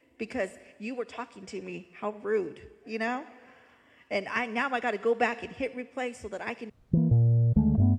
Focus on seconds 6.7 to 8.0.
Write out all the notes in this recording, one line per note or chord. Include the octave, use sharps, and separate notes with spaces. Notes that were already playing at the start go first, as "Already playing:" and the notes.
E3 A#3
A#2
D2 D#3 G#3 A3
G2 A3 B3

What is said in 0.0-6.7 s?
because you were talking to me. How rude, you know? And I now I got to go back and hit replay so that I can